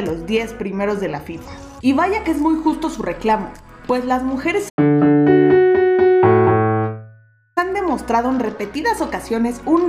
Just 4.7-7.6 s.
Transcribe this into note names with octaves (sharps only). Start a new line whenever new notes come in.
D3
D3
F#4
F#4
F#4
F#4
A2
A2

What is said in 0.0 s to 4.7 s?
los 10 primeros de la FIFA. Y vaya que es muy justo su reclamo, pues las mujeres